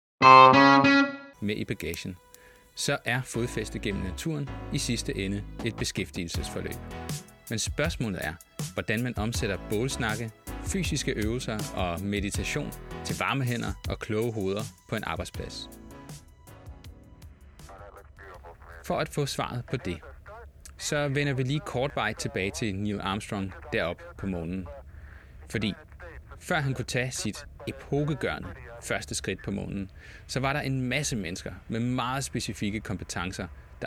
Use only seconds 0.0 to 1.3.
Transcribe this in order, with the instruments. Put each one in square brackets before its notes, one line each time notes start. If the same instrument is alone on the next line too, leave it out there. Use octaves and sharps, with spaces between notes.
[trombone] C3 [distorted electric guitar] C5
[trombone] C#3 [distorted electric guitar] C#4
[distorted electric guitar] C#4